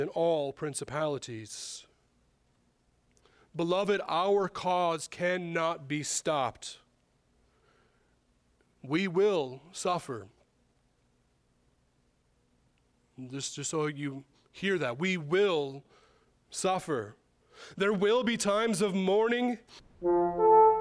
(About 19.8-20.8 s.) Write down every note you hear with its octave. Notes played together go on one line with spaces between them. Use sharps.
F3
A4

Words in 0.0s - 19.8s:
and all principalities. Beloved, our cause cannot be stopped. We will suffer. Just, just so you hear that, we will suffer. There will be times of mourning